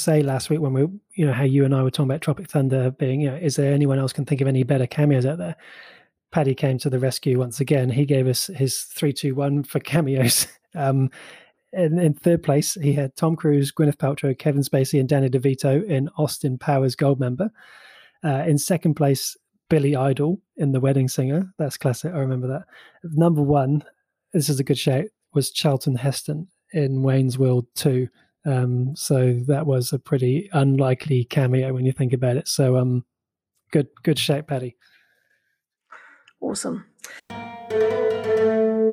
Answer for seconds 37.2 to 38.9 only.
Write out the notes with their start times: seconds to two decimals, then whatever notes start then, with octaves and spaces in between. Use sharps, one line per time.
37.30 A#3
37.70 A3
37.81 A#3
37.90 B3
38.10 A#3
38.24 A3
38.37 A3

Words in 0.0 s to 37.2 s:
say last week when we you know how you and I were talking about Tropic Thunder being you know is there anyone else can think of any better cameos out there? Paddy came to the rescue once again. He gave us his three two one for cameos. um, and in third place, he had Tom Cruise, Gwyneth Paltrow, Kevin Spacey, and Danny DeVito in Austin Powers Goldmember. Uh, in second place, Billy Idol in The Wedding Singer. That's classic. I remember that. Number one, this is a good shout, was Charlton Heston in Wayne's World 2. Um, so that was a pretty unlikely cameo when you think about it. So um, good, good shape, Paddy. Awesome.